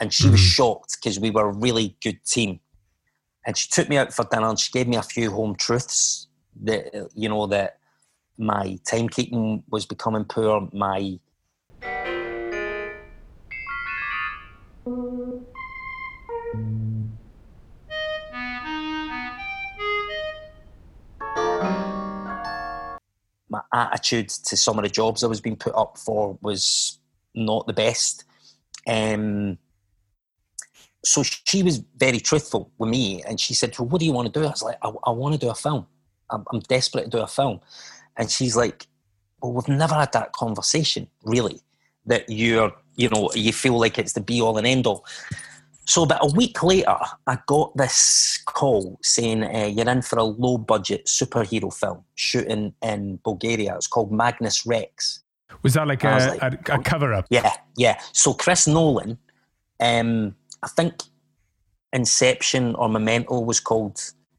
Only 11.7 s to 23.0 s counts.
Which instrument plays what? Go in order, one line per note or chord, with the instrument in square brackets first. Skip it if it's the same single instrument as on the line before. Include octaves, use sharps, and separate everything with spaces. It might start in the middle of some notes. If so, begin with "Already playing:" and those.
[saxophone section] D#3 G3 B3 [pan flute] F#5 [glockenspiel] B6
[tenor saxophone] C4 [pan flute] F4
[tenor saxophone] A#2
[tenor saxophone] G#3 [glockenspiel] A6 D7
[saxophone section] A#2 A3
[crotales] C7 C#7 E7
C#6 F6 B6
C#6 F#6 A6 C7 D#7 E7
D6 G#6
D#6 G#6 A6 C#7 D7 F#7
[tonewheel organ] B3
C6
A#4
A2
[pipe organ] D#5
B3
D#4
B3
G5
G#4
D#5
[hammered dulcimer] A4 C#5
[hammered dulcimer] D#3 A#3 [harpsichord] F3 A4 D6
[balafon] F#3 F#4 [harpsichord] G3 C4
[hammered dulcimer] C#5 F5 F#5
[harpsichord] A5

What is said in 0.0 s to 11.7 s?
And she was mm-hmm. shocked because we were a really good team. And she took me out for dinner and she gave me a few home truths that you know that my timekeeping was becoming poor, my